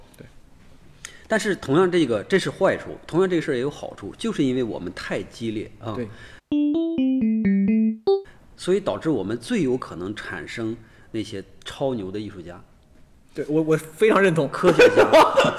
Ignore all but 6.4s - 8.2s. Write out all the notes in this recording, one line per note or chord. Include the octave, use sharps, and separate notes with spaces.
D4
E4
C4
A3
G3
A3
G4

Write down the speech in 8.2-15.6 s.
所以导致我们最有可能产生那些超牛的艺术家、对我我非常认同科学家、